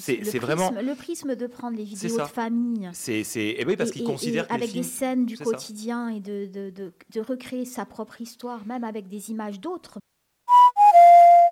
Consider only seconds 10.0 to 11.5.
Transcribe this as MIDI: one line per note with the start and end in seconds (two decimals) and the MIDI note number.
10.50 10.67 83
10.77 10.90 80
10.93 11.46 77